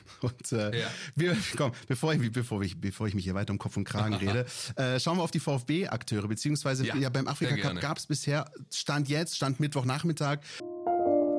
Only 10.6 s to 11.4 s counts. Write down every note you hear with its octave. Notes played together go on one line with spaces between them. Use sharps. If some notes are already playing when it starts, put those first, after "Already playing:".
Already playing: A#2 D#4 F4
F4 F5
D#5
D4 D5
D5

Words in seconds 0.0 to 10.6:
Und äh, Ja. wir, komm, bevor ich, bevor ich, bevor ich mich hier weiter um Kopf und Kragen rede, äh, schauen wir auf die VfB-Akteure, beziehungsweise ja, Ja, beim Afrika Cup gab es bisher, Stand jetzt, Stand Mittwochnachmittag,